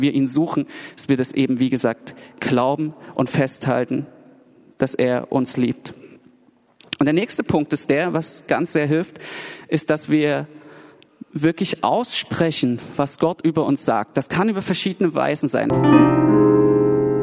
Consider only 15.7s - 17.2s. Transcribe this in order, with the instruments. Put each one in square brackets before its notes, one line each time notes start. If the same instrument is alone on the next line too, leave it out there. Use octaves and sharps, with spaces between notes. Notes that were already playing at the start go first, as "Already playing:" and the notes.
Already playing: [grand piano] C3 F3 [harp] E4
[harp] D4
[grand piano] C4 [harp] D#4
[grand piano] G#3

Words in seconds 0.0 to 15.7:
wir ihn suchen, dass wir das eben, wie gesagt, glauben und festhalten, dass er uns liebt. Und der nächste Punkt ist der, was ganz sehr hilft, ist, dass wir wirklich aussprechen, was Gott über uns sagt. Das kann über verschiedene Weisen sein.